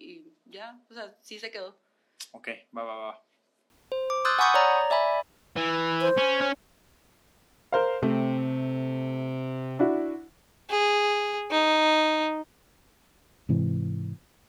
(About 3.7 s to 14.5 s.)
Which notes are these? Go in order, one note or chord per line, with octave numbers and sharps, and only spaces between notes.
C5
D6
C6 D#6 E6 F#6 G6 A6
F#5 G#5 B5 C#6 D#6 G6
C#5 D5 A#5
D5 E5 G#5 B5
E3
C5
C#4
C#4
A#4 C5 F5
C3 A3
D4 E4 F#4
G#4
D#4
G#2 C3 E3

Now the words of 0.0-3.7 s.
Y ya, o sea, sí se quedó. Ok, va, va, va.